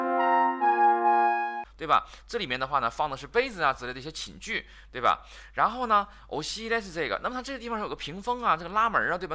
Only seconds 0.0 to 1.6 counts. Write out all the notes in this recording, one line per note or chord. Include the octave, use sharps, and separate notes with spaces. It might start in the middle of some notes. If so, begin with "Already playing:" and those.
Already playing: C4 F4
A#5
A#3 F4 G#5
G#5